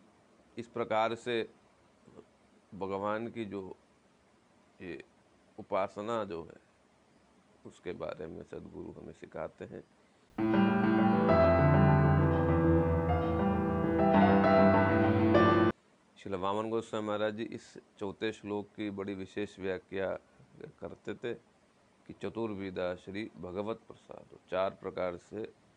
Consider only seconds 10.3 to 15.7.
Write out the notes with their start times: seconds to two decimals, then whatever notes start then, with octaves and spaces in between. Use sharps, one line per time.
10.38 A2
10.54 G3
10.68 A2
10.84 A2
10.98 G3
11.13 E3
11.29 F2 E5
11.44 F2
11.59 D3
11.74 G3
11.89 F2
12.04 F2
12.19 E3
12.34 E2
12.49 E2
12.64 E3
12.78 E3
12.94 E2
13.09 E3 F5
13.24 A2
13.39 G3
13.54 E3
13.69 E3
13.84 E3
13.99 G3 E5
14.14 G2
14.21 F5
14.29 G2
14.44 G3 E5
14.59 G2
14.74 G2
14.89 A2
15.04 A2
15.19 A2
15.34 F3 D5
15.49 A2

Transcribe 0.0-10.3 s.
इस प्रकार से भगवान की जो ये उपासना जो है, उसके बारे में सदगुरु हमें सिखाते हैं।